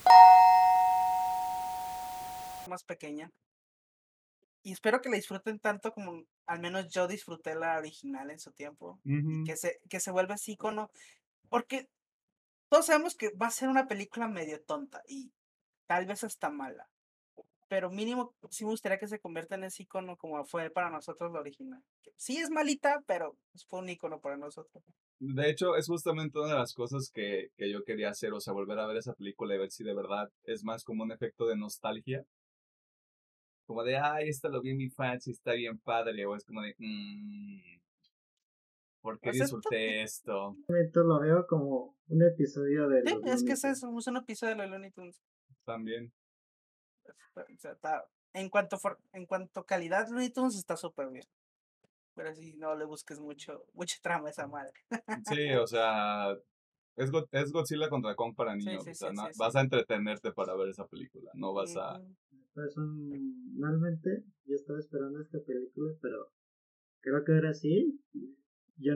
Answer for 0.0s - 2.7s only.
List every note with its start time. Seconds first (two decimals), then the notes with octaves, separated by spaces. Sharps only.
0.06 F#5 A#5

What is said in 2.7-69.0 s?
más pequeña. Y espero que la disfruten tanto como al menos yo disfruté la original en su tiempo. Que se, que se vuelva así icono. Porque todos sabemos que va a ser una película medio tonta y tal vez hasta mala. Pero mínimo sí me gustaría que se convierta en ese icono como fue para nosotros la original. Que sí es malita, pero pues, fue un icono para nosotros. De hecho, es justamente una de las cosas que, que yo quería hacer, o sea, volver a ver esa película y ver si de verdad es más como un efecto de nostalgia. Como de, ay, esta lo vi en mi infancia y está bien padre, o es como de, mmm, ¿por qué esto- disfruté esto? Lo veo como un episodio de Sí, es que es, es un episodio de los Looney Tunes. También. O sea, está- en cuanto for- en cuanto calidad, Looney Tunes está súper bien. Pero si no le busques mucho, mucha trama a esa madre. Sí, o sea, es, Go- es Godzilla contra Kong para niños. sí, o sea, sí, na- sí, sí. vas a entretenerte para ver esa película, no vas a... Personalmente, yo estaba esperando esta película, pero creo que ahora sí. Yo